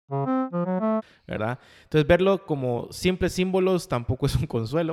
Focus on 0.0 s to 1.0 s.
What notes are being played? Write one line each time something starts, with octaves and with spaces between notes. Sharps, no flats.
C#3
C4
F3
F#3
A3